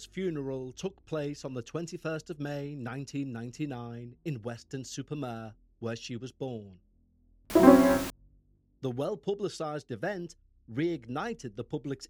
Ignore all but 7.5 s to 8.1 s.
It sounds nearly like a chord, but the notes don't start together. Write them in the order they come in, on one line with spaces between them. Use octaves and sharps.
E4 F#3 C4 C#4